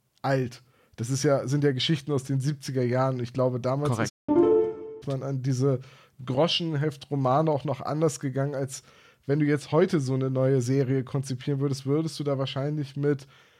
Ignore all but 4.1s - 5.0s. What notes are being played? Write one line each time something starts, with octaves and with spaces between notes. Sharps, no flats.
D4
F4
A4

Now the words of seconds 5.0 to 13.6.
ist man an diese Groschenheftromane auch noch anders gegangen, als wenn du jetzt heute so eine neue Serie konzipieren würdest, würdest du da wahrscheinlich mit